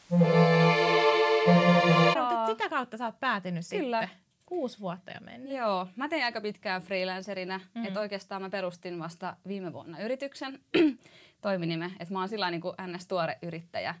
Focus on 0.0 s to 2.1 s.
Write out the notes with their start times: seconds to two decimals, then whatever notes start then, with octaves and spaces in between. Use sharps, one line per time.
0.12 F3
0.21 E3 F4 A4 D5
1.47 F3 F4 A#4 D5
1.67 F3
1.88 E3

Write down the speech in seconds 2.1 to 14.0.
no, mutta sitä kautta sä oot päätynyt kyllä. sitten kuusi vuotta jo mennyt. Joo, mä tein aika pitkään freelancerina, mm. että oikeastaan mä perustin vasta viime vuonna yrityksen toiminime, että mä oon sillä niin kuin ns-tuore yrittäjä,